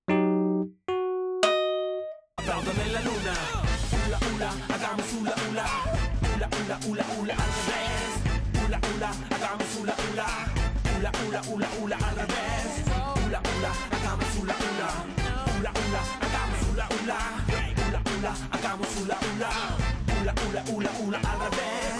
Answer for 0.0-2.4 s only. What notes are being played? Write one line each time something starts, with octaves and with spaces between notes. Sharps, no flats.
F#3 D#4 G4
F#4
D#5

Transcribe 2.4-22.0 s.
Aplaudan en la luna. Hula, hula, hagamos hula, hula. Hula, hula, hula, hula al revés. Hula, hula, hagamos hula, hula. Hula, hula, hula, hula al revés. Hula, hula, hagamos hula, hula. Hula, hula, hagamos hula, hula. Hula, hagamos hula, hula hula, hula, hula, hula al revés.